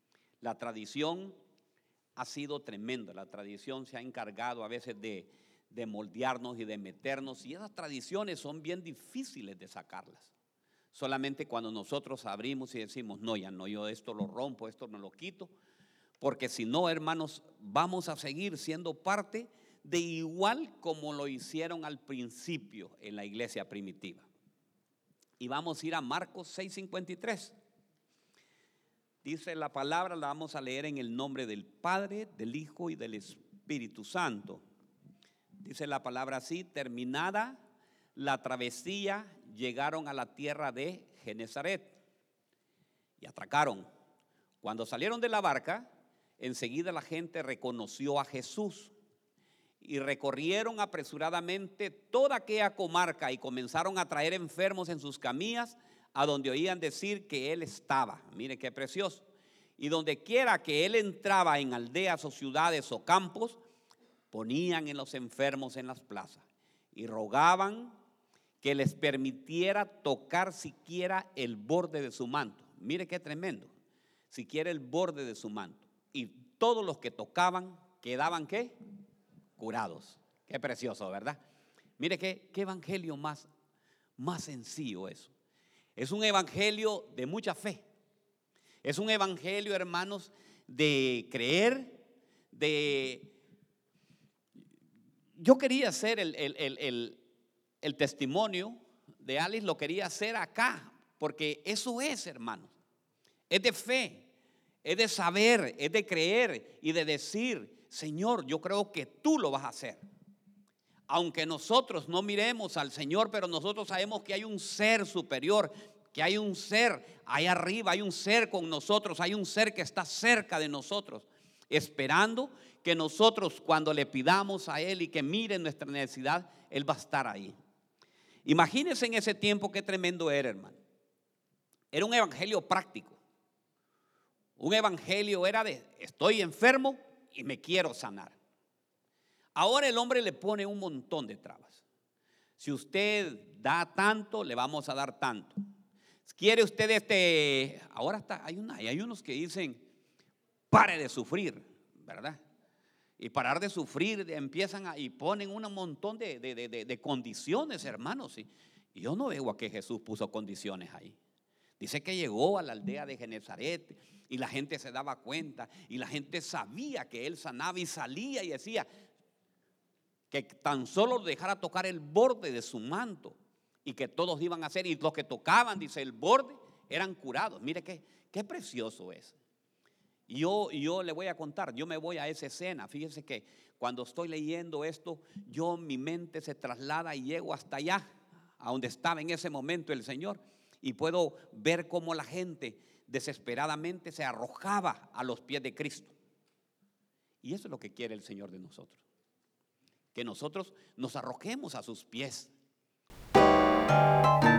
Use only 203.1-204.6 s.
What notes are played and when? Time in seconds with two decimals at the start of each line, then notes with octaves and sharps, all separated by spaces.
203.35 D2 G3 D#4 G4 B4 C#5 D#5 C#6
203.89 D3 D#5 F5 G5 G#5
204.24 E5 C6
204.42 A#2 D#4 E4 A#4 A5